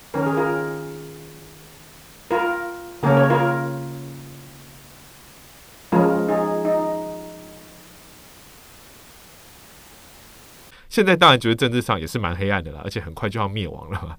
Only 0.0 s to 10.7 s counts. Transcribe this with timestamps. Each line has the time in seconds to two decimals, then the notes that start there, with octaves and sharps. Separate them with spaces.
0.14 D#3 C#4 A#4
0.26 G#4
0.37 F4 A#4
2.31 F4 A#4
3.03 C#3 A#3 C#4 A#4
3.17 C#5
3.30 F4 A#4
5.92 F3 G#3 C#4 F4 A#4
6.28 D#4 G#4
6.65 D#4